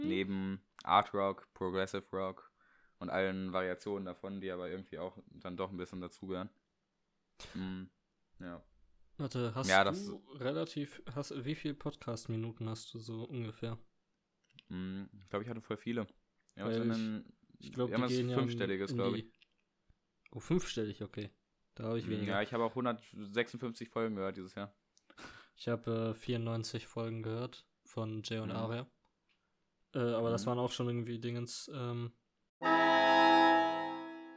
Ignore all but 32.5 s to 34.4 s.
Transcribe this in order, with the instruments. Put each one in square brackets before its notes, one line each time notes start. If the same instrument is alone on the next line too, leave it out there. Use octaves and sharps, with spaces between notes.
[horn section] G#2 E3 C4 E4 G#5 A#5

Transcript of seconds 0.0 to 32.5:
Neben Art Rock, Progressive Rock und allen Variationen davon, die aber irgendwie auch dann doch ein bisschen dazugehören. Mhm. Ja. Warte, hast Ja, du relativ, hast, wie viele Podcast-Minuten hast du so ungefähr? Mhm. Ich glaube, ich hatte voll viele. Ja, ich- den, Ich glaube, die gehen fünfstelliges, glaube ich. Oh, fünfstellig, okay. Da habe ich weniger. Ja, ich habe auch 156 Folgen gehört dieses Jahr. Ich habe äh, 94 Folgen gehört von Jay und Mhm. Aria. Äh, aber das Mhm. waren auch schon irgendwie Dingens ähm,